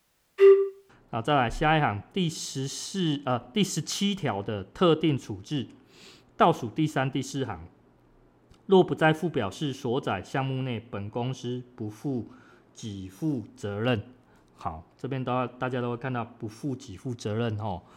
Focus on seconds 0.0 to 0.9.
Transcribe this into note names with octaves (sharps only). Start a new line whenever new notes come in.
G4